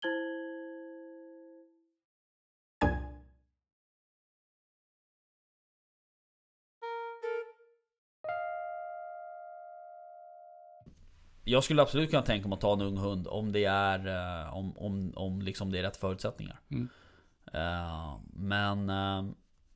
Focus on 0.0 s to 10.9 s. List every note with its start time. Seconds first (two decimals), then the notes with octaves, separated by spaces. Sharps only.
0.02 E4 C5 A5 G#6 F#7 G7
2.81 C2 F2 A#2 D4 G#5 G#6
6.82 A#4
7.23 A4 A#4
8.24 D#5 F5